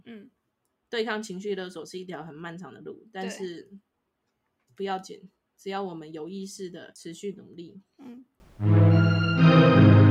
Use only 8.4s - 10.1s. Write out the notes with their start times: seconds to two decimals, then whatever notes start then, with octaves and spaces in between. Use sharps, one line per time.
8.58 G#2 E3
8.88 F6
9.34 C3 D#3 E3 C4 D#6 G6
9.70 G#2 C3 G#3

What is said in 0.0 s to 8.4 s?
嗯，对抗情绪勒索是一条很漫长的路，但是不要紧，只要我们有意识的持续努力，嗯，